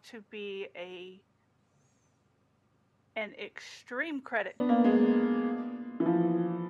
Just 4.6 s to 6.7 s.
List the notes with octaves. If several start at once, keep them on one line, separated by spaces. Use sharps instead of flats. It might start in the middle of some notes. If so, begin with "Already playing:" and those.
Already playing: B3 D4
A#3
G#3
E3
F3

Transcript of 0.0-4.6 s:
to be a an extreme credit